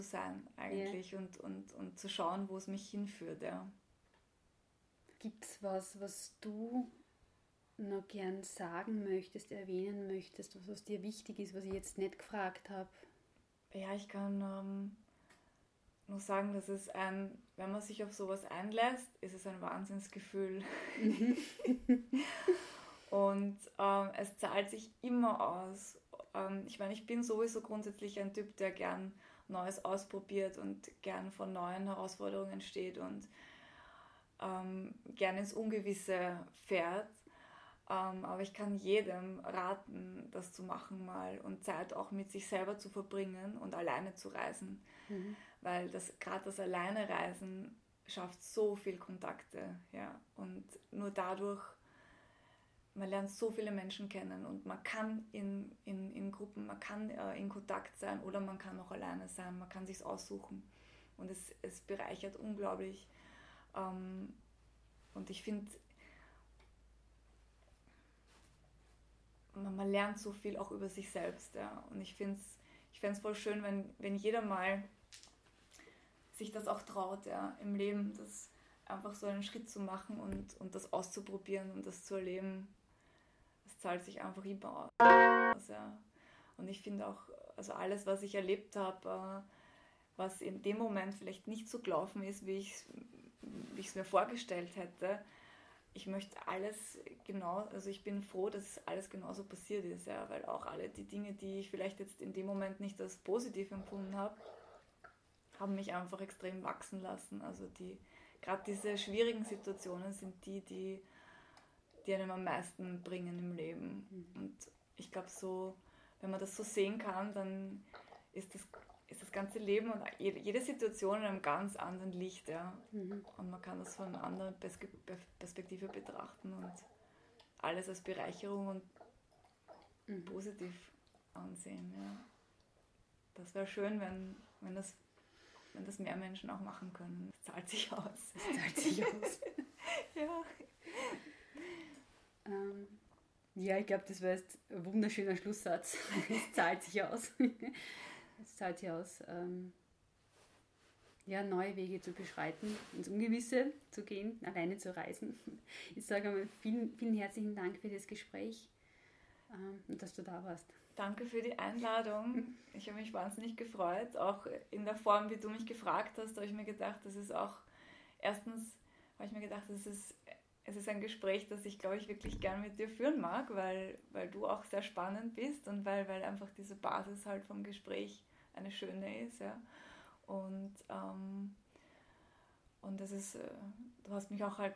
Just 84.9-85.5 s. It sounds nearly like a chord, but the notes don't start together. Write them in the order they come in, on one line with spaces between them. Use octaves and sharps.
A#3 C5 F#4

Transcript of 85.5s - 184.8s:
aus, ja. Und ich finde auch, also alles, was ich erlebt habe, äh, was in dem Moment vielleicht nicht so gelaufen ist, wie ich es mir vorgestellt hätte, ich möchte alles genau, also ich bin froh, dass alles genauso passiert ist, ja, weil auch alle die Dinge, die ich vielleicht jetzt in dem Moment nicht als positiv empfunden habe, haben mich einfach extrem wachsen lassen. Also die, gerade diese schwierigen Situationen sind die, die, die einem am meisten bringen im Leben. Mhm. Und ich glaube so, wenn man das so sehen kann, dann ist das ist das ganze Leben und jede Situation in einem ganz anderen Licht. Ja. Mhm. Und man kann das von einer anderen Perspektive betrachten und alles als Bereicherung und mhm. positiv ansehen. Ja. Das wäre schön, wenn, wenn, das, wenn das mehr Menschen auch machen können. Es zahlt sich aus. Es zahlt sich aus. ja. Ähm, ja, ich glaube, das war jetzt ein wunderschöner Schlusssatz. Es zahlt sich aus. Es zahlt sich aus, ähm, ja, neue Wege zu beschreiten, ins Ungewisse zu gehen, alleine zu reisen. Ich sage einmal vielen, vielen herzlichen Dank für das Gespräch ähm, und dass du da warst. Danke für die Einladung. Ich habe mich wahnsinnig gefreut. Auch in der Form, wie du mich gefragt hast, habe ich mir gedacht, das ist auch, erstens habe ich mir gedacht, das ist, es ist ein Gespräch, das ich, glaube ich, wirklich gern mit dir führen mag, weil, weil du auch sehr spannend bist und weil, weil einfach diese Basis halt vom Gespräch eine schöne ist. Ja. Und, ähm, und das ist, äh, du hast mich auch halt